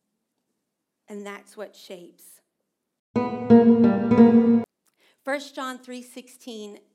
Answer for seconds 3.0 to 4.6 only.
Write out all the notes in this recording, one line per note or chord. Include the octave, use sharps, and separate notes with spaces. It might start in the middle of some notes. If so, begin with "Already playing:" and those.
B3
A#3
G3
B3
A#3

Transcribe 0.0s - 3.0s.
And that's what shapes.